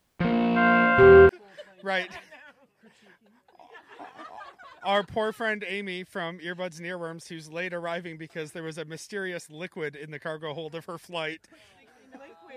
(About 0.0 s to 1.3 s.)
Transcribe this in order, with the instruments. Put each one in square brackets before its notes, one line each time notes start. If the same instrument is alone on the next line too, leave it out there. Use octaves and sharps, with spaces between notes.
[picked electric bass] F3 A#3
[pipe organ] C5 F5
[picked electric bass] E2 B2 [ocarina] G4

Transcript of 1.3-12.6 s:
right. Our poor friend Amy from Earbuds and Earworms, who's late arriving because there was a mysterious liquid in the cargo hold of her flight.